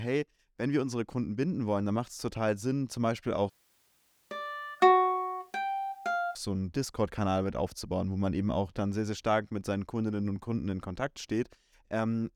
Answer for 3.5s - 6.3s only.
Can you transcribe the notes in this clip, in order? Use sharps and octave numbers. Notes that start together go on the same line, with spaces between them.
D5
F#4
G5
F5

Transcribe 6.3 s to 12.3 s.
so einen Discord-Kanal mit aufzubauen, wo man eben auch dann sehr, sehr stark mit seinen Kundinnen und Kunden in Kontakt steht. Ähm,